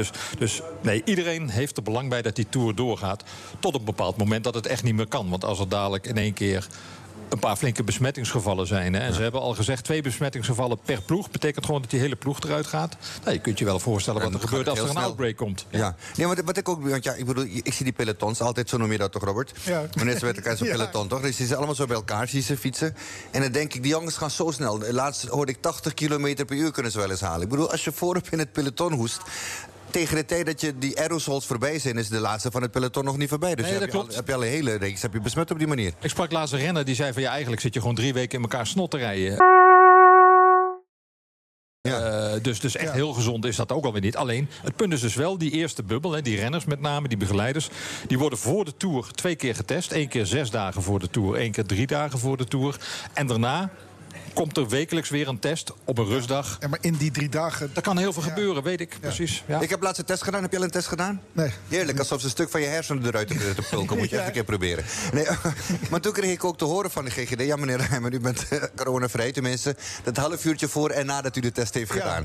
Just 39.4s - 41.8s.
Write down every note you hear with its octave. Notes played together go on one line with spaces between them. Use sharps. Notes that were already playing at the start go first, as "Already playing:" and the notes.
Already playing: F#4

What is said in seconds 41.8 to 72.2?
Ja. Uh, dus, dus echt ja. heel gezond is dat ook alweer niet. Alleen, het punt is dus wel, die eerste bubbel... Hè, die renners met name, die begeleiders... die worden voor de Tour twee keer getest. Eén keer zes dagen voor de Tour, één keer drie dagen voor de Tour. En daarna komt er wekelijks weer een test op een rustdag. Ja, maar in die drie dagen... Er kan heel veel ja. gebeuren, weet ik. Ja. Precies. Ja. Ik heb laatst een test gedaan. Heb je al een test gedaan? Nee. Heerlijk, alsof ze een stuk van je hersenen eruit te pulken. Moet je echt een keer proberen. Nee, maar toen kreeg ik ook te horen van de GGD... ja, meneer Rijmer, u bent uh, coronavrij. Tenminste, dat half uurtje voor en nadat u de test heeft gedaan.